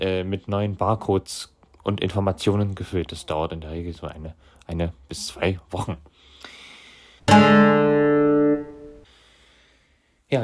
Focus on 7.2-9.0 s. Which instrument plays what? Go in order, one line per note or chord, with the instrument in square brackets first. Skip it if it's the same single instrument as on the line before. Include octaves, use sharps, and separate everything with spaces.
[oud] D3 G#3